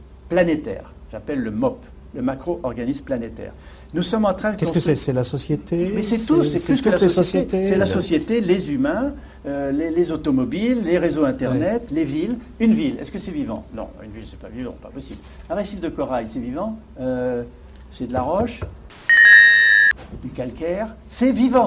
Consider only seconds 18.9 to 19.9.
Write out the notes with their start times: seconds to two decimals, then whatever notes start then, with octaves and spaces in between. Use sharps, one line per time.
19.09 A#6
19.17 A6
19.25 G#6
19.33 A6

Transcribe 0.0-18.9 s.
planétaire. J'appelle le MOP, le macro-organisme planétaire. Nous sommes en train de. Qu'est-ce que c'est? C'est la société? Mais c'est tout, c'est plus que la société. C'est la société, les humains, euh, les, automobiles, les réseaux Internet, les villes. Une ville, est-ce que c'est vivant? Non, une ville, c'est pas vivant, pas possible. Un récif de corail, c'est vivant? Euh, C'est de la roche?